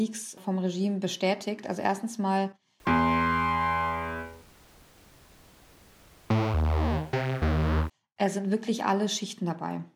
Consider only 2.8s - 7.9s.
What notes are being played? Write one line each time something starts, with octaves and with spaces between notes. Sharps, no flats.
E2 C6
A2
D#2
C3
D#2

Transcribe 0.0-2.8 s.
Leaks vom Regime bestätigt, also erstens mal,